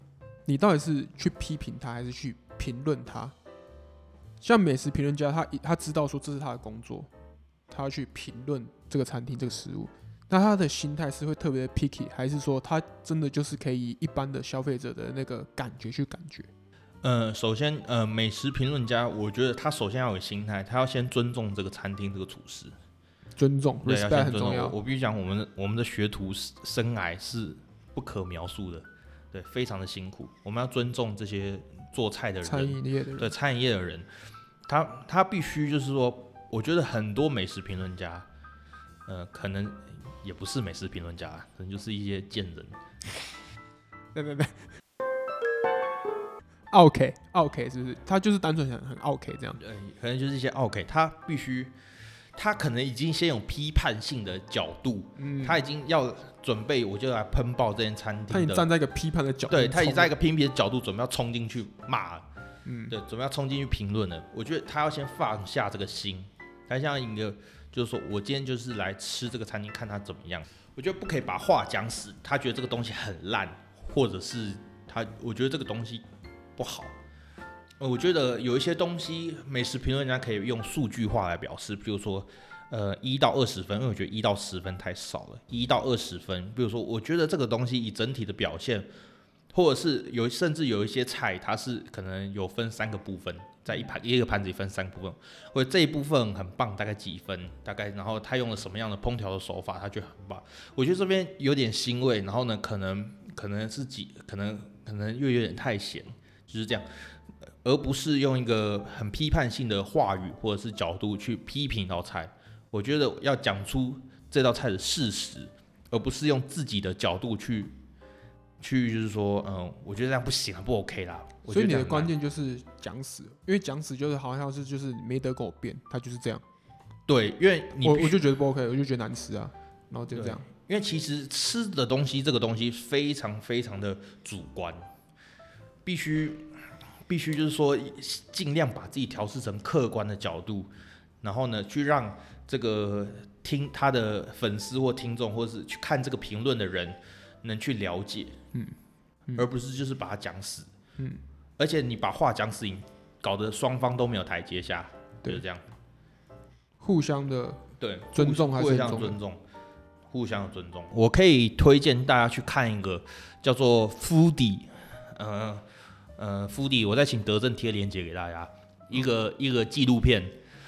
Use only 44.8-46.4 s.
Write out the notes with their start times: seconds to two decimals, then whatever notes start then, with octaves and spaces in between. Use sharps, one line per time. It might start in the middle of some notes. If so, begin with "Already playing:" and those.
45.00 C5
45.28 D5 E6
45.42 A#4 G#6
45.64 C5 F#5 A5
45.82 C#6
46.05 G#4 A4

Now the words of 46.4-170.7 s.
，OK，OK，是不是？他就是单纯想很 OK 这样。对，可能就是一些 OK，他必须，他可能已经先有批判性的角度，嗯，他已经要准备，我就来喷爆这间餐厅。他已经站在一个批判的角，度，对他已经在一个批评的角度，准备要冲进去骂，嗯，对，准备要冲进去评论了。我觉得他要先放下这个心，他像一个。就是说我今天就是来吃这个餐厅，看他怎么样。我觉得不可以把话讲死。他觉得这个东西很烂，或者是他我觉得这个东西不好。我觉得有一些东西，美食评论家可以用数据化来表示，比如说，呃，一到二十分，因为我觉得一到十分太少了。一到二十分，比如说，我觉得这个东西以整体的表现。或者是有，甚至有一些菜，它是可能有分三个部分，在一盘一个盘子里分三个部分，或者这一部分很棒，大概几分，大概，然后他用了什么样的烹调的手法，他觉得很棒。我觉得这边有点腥味，然后呢，可能可能是几，可能可能又有点太咸，就是这样，而不是用一个很批判性的话语或者是角度去批评一道菜。我觉得要讲出这道菜的事实，而不是用自己的角度去。去就是说，嗯，我觉得这样不行啊，不 OK 啦。所以你的关键就是讲死，因为讲死就是好像是就是没得跟我变，他就是这样。对，因为你我我就觉得不 OK，我就觉得难吃啊，然后就这样。因为其实吃的东西这个东西非常非常的主观，必须必须就是说尽量把自己调试成客观的角度，然后呢去让这个听他的粉丝或听众，或是去看这个评论的人。能去了解，嗯，而不是就是把它讲死，嗯，而且你把话讲死，搞得双方都没有台阶下，对，这样，互相的对尊重还是互相尊重，互相的尊重。我可以推荐大家去看一个 叫做《f o 呃 呃 f o 我再请德正贴链接给大家，一个一个纪录片，